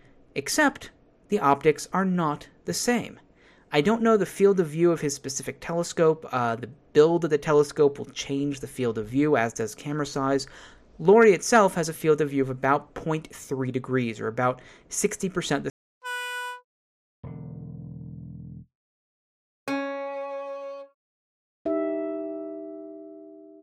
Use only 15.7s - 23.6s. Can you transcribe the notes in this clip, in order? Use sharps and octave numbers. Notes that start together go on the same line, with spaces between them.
B4
E1 D3
C#4
D#4 G4 E5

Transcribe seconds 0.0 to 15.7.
Except the optics are not the same. I don't know the field of view of his specific telescope. Uh, the build of the telescope will change the field of view, as does camera size. LORRI itself has a field of view of about 0.3 degrees, or about 60% the